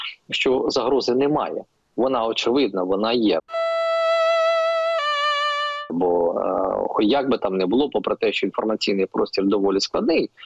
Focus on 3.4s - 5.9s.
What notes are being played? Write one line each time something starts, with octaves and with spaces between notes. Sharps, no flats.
E5
D5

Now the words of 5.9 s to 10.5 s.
Бо е, як би там не було, попри те, що інформаційний простір доволі складний